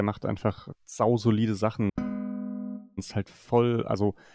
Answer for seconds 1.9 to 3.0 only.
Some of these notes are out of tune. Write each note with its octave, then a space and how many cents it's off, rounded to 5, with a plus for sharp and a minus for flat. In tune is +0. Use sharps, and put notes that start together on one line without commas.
G#3 -25 B3 +20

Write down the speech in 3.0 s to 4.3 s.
Ist halt voll, also